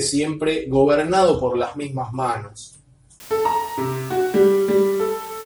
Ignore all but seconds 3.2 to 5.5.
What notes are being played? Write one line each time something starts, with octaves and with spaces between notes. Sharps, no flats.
A4
A#5
C3
F#4
G3
G3
A4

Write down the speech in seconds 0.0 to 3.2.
siempre gobernado por las mismas manos.